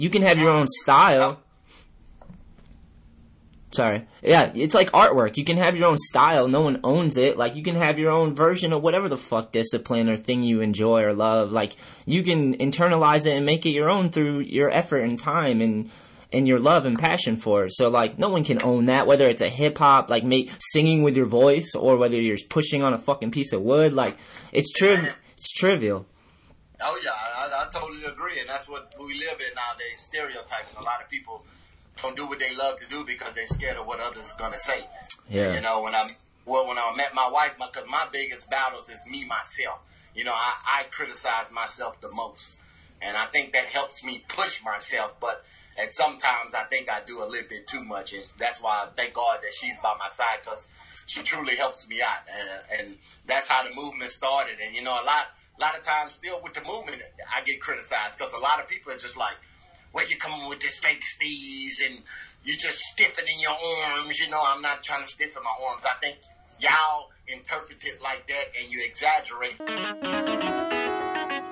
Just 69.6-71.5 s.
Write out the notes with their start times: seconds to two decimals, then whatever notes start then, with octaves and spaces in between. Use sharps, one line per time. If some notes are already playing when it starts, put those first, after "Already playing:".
Already playing: D#4
69.69 A3
69.78 F#3
69.84 G#3
70.02 F#3 C#4
70.13 G#3 D#4
70.27 A3 E4
70.42 F#3
70.46 F#4
70.57 E4
70.71 B3 G#4
70.87 F#4
71.00 F#4
71.16 D#4
71.31 C#4